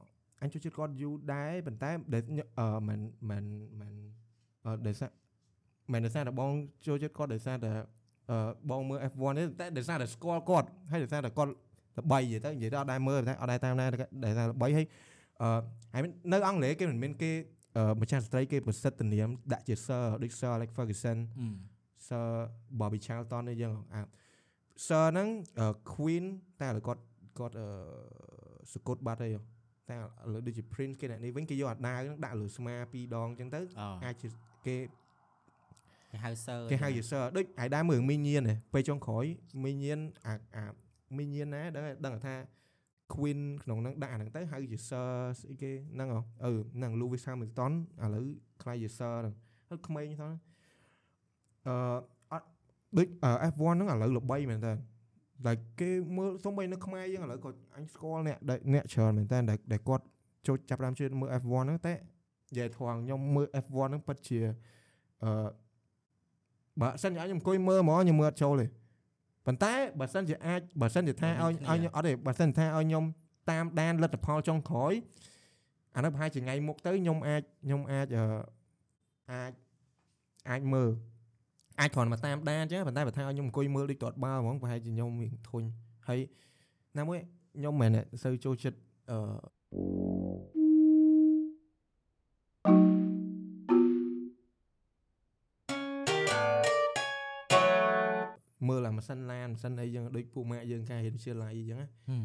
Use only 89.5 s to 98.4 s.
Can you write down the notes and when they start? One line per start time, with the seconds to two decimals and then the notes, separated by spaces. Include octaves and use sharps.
89.72 F#1
90.56 D#4
92.65 F#3 A3 D#4 F#4
93.69 B3 F4 F#4
95.69 C#4
96.07 D#3 G4 A#4
96.27 A2 B3 D5
96.64 A#4 D5
96.96 C#5 G#5
97.50 E3 F#3 A3 C#5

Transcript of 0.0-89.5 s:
អញចូលចិត្តគាត់យូរដែរប៉ុន្តែដែលអឺមិនមិនមិនអឺដែលសារមិនដែលសារតែបងចូលចិត្តគាត់ដែលសារតែ អឺបងមើល F1 ទេតែដែលសារតែស្គាល់គាត់ហើយដែលសារតែគាត់ ល្បីនិយាយទៅនិយាយទៅអត់ដែរមើលតែអត់ដែរតាមណាដែលសារល្បីហើយអឺហើយនៅអង់គ្លេសគេមិនមានគេ អឺម្ចាស់ស្ត្រីគេប្រសិទ្ធនាមដាក់ជា Sir ដូច Sir Alex Ferguson Sir Bobby Charlton នេះយើងអា Sir ហ្នឹង Queen តែឥឡូវគាត់គាត់អឺសកុតបាត់ហើយតែឥ ឡូវដូចជា Prince គេអ្នកនេះវិញគេយកអាដាវហ្នឹងដាក់លើស្មាពីរដងអញ្ចឹងទៅ អាចជាគេ គេហៅ Sir គេហៅជា Sir ដូចហើយដែរមើលមីញៀន ពេលចុងក្រោយមីញៀនអាអាមីញៀនណាដឹងដឹងថា Queen ក្នុងហ្នឹងដាក់អាហ្នឹងទៅហៅជា Sir ស្អីគេហ្នឹងហ៎អឺហ្នឹង Lewis Hamilton ឥឡូវ ខ្លាយជា Sir ហ្នឹង ហើយក្មេងហ្នឹងអឺអត់ដូច F1 ហ្នឹងឥឡូវល្បីមែនតើ តែគេមើលសំបីនៅខ្មែរយើងឥឡូវក៏អញស្គាល់អ្នកអ្នកច្រើនមែនតើដែលគាត់ ចូលចាប់តាមជឿមើល F1 ហ្នឹងតែនិយាយធំខ្ញុំមើល F1 ហ្នឹងពិតជា អឺបើសិនជាខ្ញុំអង្គុយមើលហ្មងខ្ញុំមើលអត់ចូលទេប៉ុន្តែបើសិនជាអាចបើសិនជាថាឲ្យឲ្យអត់ទេបើសិនថាឲ្យខ្ញុំតាមដានលទ្ធផលចុងក្រោយអានោះប្រហែលជាថ្ងៃមុខទៅខ្ញុំអាចខ្ញុំអាចអឺអាចអាចមើលអាចគ្រាន់មកតាមដានចឹងប៉ុន្តែបើថាឲ្យខ្ញុំអង្គុយមើលដូចទាត់បាល់ហ្មងប្រហែលជាខ្ញុំមានធុញហើយណាមួយខ្ញុំមិនមែនសូវចូលចិត្តអឺ